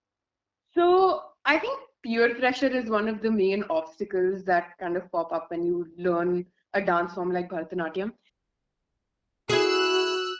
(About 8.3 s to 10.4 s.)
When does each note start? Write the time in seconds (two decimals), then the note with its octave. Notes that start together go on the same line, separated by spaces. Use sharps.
9.50 E4 F#4 G#4 E6 F#6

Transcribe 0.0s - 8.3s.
So I think peer pressure is one of the main obstacles that kind of pop up when you learn a dance form like Bharatanatyam.